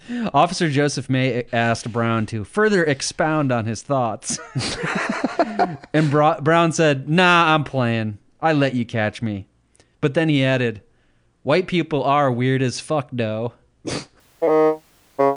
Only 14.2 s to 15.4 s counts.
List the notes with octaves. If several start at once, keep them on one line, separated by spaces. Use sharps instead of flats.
E3
D#3
C#3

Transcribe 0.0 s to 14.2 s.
Officer Joseph May asked Brown to further expound on his thoughts. and Brown said, Nah, I'm playing. I let you catch me. But then he added, White people are weird as fuck, though.